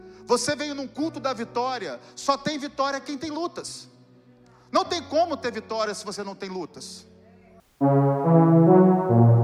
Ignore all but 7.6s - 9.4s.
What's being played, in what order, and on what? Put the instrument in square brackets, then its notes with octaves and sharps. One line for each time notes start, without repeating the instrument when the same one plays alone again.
[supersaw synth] C#3
E3
F#3
A#2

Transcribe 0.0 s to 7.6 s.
Você veio num culto da vitória, só tem vitória quem tem lutas. Não tem como ter vitória se você não tem lutas.